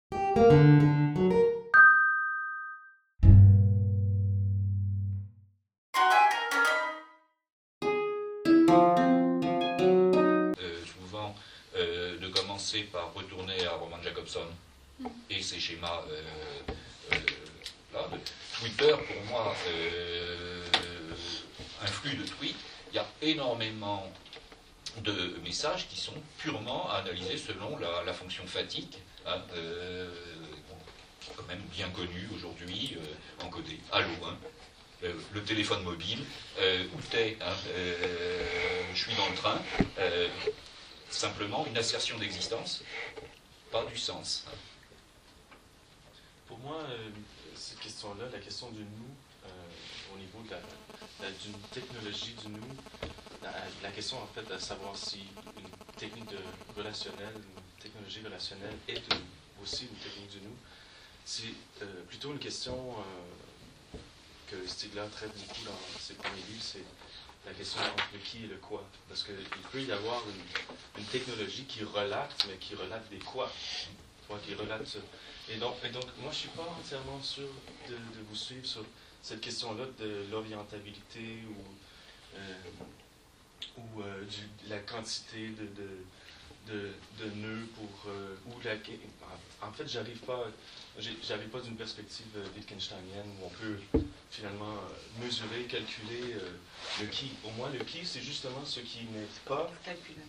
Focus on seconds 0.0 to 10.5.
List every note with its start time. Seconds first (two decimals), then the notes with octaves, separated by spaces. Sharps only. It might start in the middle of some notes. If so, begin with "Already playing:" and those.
0.12 G4
0.36 A#3
0.50 D3
0.80 D3
1.16 F#3
1.31 A#4
1.74 D#6 G6
3.23 G2 A#2
5.94 F#4 A#4 C6
6.10 G4 E5 G#5
6.31 A#4
6.51 C#4 A#4
6.65 D#4 B5
7.82 G#4
8.45 E4
8.68 F3
8.97 C4
9.42 F3
9.61 G#5
9.79 F#3
10.13 D#4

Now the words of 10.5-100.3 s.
euh, souvent euh, de commencer par retourner à Roman Jacobson et ses schémas. euh, euh, là, de- Twitter, pour moi, un flux de tweets, il y a énormément de messages qui sont purement analysés selon la, la fonction fatigue, hein, euh, bon, qui est quand même bien connue aujourd'hui, euh, encodée. Allô, hein, euh, le téléphone mobile, où t'es, hein, je suis dans le train, simplement une assertion d'existence, pas du sens. Pour moi, euh, cette question-là, la question du nous, euh, au niveau d'une technologie du nous, la, question en fait de savoir si une technique relationnelle, une technologie relationnelle est aussi une technique du nous, c'est euh, plutôt une question euh, que Stigler traite beaucoup dans ses premiers livres, c'est la question entre le qui et le quoi. Parce qu'il peut y avoir une, technologie qui relate, mais qui relate des quoi. Qui relate. Et donc, et donc, moi, je suis pas entièrement sûr de, vous suivre sur cette question-là de l'orientabilité ou, euh, ou euh, du- la quantité de, de, de nœuds pour euh, où la en fait j'arrive pas j'arrive pas d'une perspective euh, wittgensteinienne où on peut finalement euh, mesurer calculer le qui pour moi le qui c'est justement ce qui n'est pas